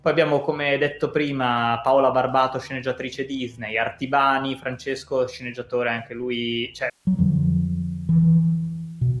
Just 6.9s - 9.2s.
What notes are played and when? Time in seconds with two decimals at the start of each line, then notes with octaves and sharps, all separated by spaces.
7.07 F#3
7.19 F2 D3 F3
8.09 E3
9.01 B2